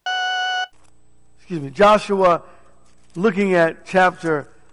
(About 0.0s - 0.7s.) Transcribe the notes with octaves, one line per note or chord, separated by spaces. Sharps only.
F#5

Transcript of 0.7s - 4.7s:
Excuse me, Joshua, looking at chapter